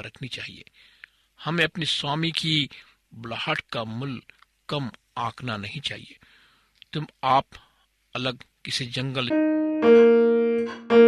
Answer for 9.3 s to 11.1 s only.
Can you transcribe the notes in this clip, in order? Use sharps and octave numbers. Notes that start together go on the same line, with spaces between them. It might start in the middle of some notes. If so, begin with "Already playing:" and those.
Already playing: D#4
A#3
A#3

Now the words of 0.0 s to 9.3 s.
रखनी चाहिए। हमें अपने स्वामी की बुलाहट का मूल कम आंकना नहीं चाहिए। तुम आप अलग किसी जंगल